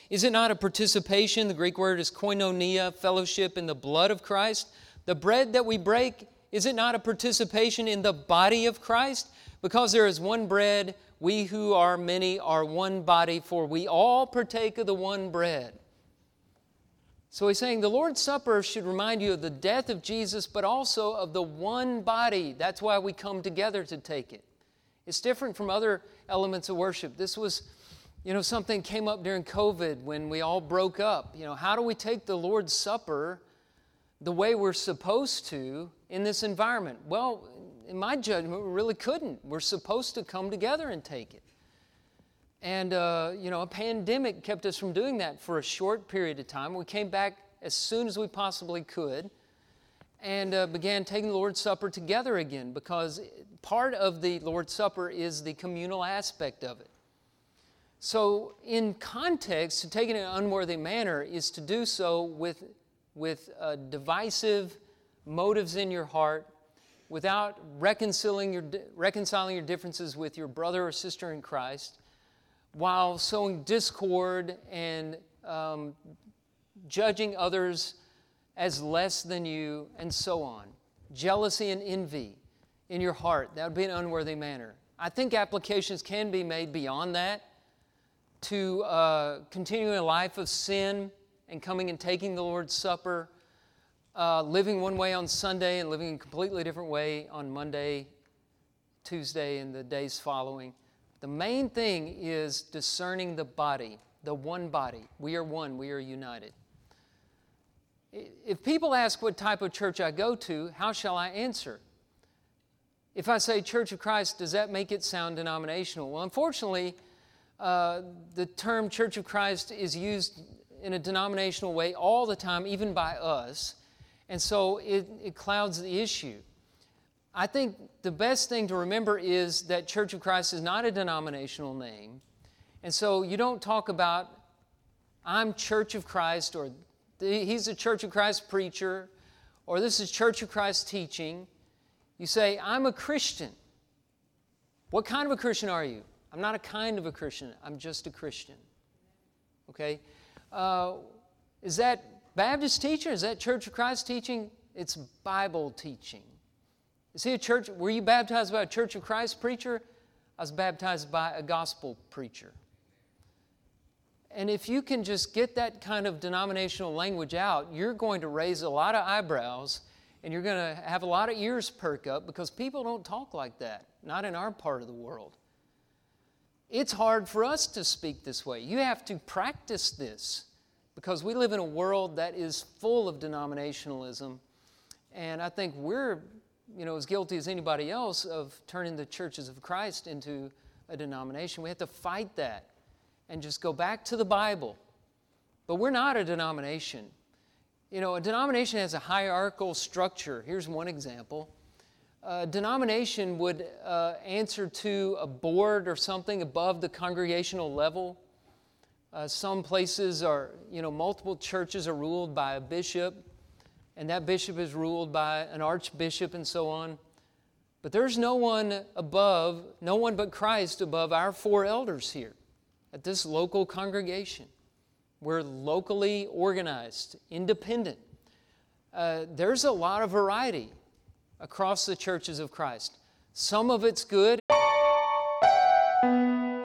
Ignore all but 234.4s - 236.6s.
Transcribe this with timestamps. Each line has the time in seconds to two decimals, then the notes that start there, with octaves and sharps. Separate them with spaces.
234.50 D5 A5 A#5 C#6
235.42 E5 F#5 G5
236.03 B3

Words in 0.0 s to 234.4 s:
is it not a participation? The Greek word is koinonia, fellowship in the blood of Christ. The bread that we break is it not a participation in the body of Christ? Because there is one bread, we who are many are one body, for we all partake of the one bread. So he's saying the Lord's Supper should remind you of the death of Jesus, but also of the one body. That's why we come together to take it. It's different from other elements of worship. This was, you know, something came up during COVID when we all broke up. You know, how do we take the Lord's Supper the way we're supposed to in this environment? Well, in my judgment, we really couldn't. We're supposed to come together and take it. And, uh, you know, a pandemic kept us from doing that for a short period of time. We came back as soon as we possibly could and uh, began taking the Lord's Supper together again because part of the Lord's Supper is the communal aspect of it. So, in context, to take it in an unworthy manner is to do so with, with uh, divisive motives in your heart, without reconciling your, reconciling your differences with your brother or sister in Christ, while sowing discord and um, judging others as less than you, and so on. Jealousy and envy in your heart, that would be an unworthy manner. I think applications can be made beyond that to uh, continuing a life of sin and coming and taking the Lord's Supper, uh, living one way on Sunday and living a completely different way on Monday, Tuesday, and the days following. The main thing is discerning the body, the one body. We are one, we are united. If people ask what type of church I go to, how shall I answer? If I say Church of Christ, does that make it sound denominational? Well, unfortunately, uh, the term Church of Christ is used in a denominational way all the time, even by us, and so it, it clouds the issue. I think the best thing to remember is that Church of Christ is not a denominational name. And so you don't talk about I'm Church of Christ, or he's a Church of Christ preacher, or this is Church of Christ teaching. You say, I'm a Christian. What kind of a Christian are you? I'm not a kind of a Christian, I'm just a Christian. Okay? Uh, is that Baptist teaching? Is that Church of Christ teaching? It's Bible teaching. Is he a church? Were you baptized by a Church of Christ preacher? I was baptized by a gospel preacher. And if you can just get that kind of denominational language out, you're going to raise a lot of eyebrows and you're going to have a lot of ears perk up because people don't talk like that, not in our part of the world. It's hard for us to speak this way. You have to practice this because we live in a world that is full of denominationalism. And I think we're, you know, as guilty as anybody else of turning the churches of Christ into a denomination. We have to fight that and just go back to the Bible. But we're not a denomination. You know, a denomination has a hierarchical structure. Here's one example. A denomination would uh, answer to a board or something above the congregational level. Uh, some places are, you know, multiple churches are ruled by a bishop, and that bishop is ruled by an archbishop and so on. But there's no one above, no one but Christ above our four elders here at this local congregation. We're locally organized, independent. Uh, there's a lot of variety across the churches of Christ. Some of it's good